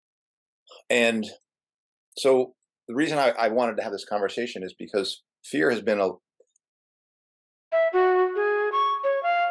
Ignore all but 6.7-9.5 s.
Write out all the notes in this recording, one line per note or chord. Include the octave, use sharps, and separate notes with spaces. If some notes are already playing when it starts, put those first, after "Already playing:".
E5
F#4
G#4
C#6
C#5
F5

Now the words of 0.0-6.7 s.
and so the reason I, I wanted to have this conversation is because fear has been a